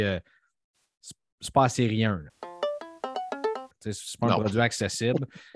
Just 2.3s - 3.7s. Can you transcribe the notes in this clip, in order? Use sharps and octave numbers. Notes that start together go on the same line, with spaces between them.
F3
D5
E4
C4
F#5
C#4
A4
C4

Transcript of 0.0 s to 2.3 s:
Euh, c'est pas assez rien.